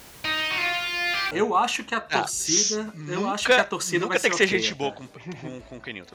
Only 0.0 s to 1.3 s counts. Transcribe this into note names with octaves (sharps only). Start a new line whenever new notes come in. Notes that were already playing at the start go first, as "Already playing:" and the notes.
D#4
F#4
F4
G4